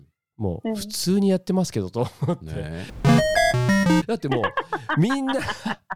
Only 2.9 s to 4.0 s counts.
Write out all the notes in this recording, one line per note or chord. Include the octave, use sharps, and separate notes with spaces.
C#3 E3 A#3
D#5
E5 F5 G#6
B2
G3 A#6
F3 D#4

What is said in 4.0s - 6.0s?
だってもうみんな